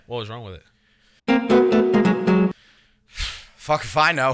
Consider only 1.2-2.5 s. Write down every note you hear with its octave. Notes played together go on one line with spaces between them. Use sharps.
A#3 C4
A3 B3 F#4 A#4 C#5
A3 B3
G#3 A#3
F#3 G#3
F#3 G#3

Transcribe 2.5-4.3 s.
Fuck if I know.